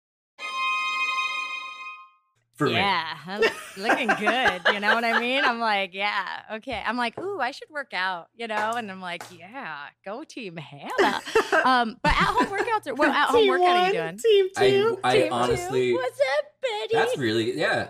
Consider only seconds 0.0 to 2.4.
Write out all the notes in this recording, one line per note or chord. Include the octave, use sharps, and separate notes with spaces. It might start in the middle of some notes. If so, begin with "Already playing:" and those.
C6 D#6